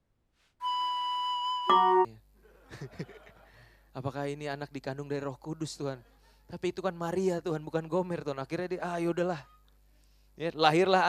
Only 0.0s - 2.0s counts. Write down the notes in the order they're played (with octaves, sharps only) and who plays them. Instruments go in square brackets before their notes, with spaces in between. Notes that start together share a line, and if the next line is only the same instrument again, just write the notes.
[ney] B5
[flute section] F#4 A#5 [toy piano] D6